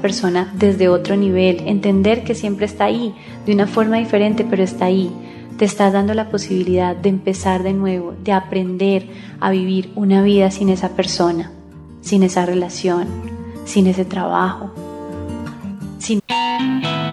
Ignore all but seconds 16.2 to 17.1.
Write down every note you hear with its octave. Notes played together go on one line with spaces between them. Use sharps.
B3 A#5
C#2 C4
A2 D#3 B3 B4 E5